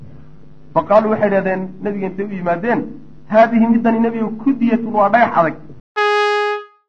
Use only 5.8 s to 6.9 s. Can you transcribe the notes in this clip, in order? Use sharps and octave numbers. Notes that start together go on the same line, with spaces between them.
G#4